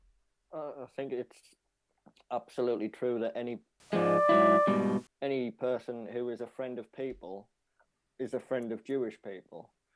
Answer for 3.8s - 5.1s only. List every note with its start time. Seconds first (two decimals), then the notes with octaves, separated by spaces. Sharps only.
3.93 G#2 F3 G#3 D5
4.29 G#2 F#3 E4
4.67 G#2 B2 G3